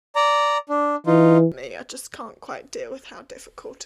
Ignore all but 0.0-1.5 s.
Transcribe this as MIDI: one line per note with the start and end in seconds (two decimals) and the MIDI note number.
0.15 0.58 74
0.15 0.58 82
0.69 0.96 62
1.06 1.47 52
1.06 1.38 63
1.06 1.38 65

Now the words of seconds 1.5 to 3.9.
me. I just can't quite deal with how difficult